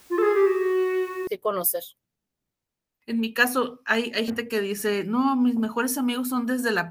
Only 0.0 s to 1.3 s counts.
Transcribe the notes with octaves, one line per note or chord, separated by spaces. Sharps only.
F4
A4
G#4
G4
F#4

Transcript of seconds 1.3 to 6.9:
que conocer. En mi caso, hay, hay gente que dice, no, mis mejores amigos son desde la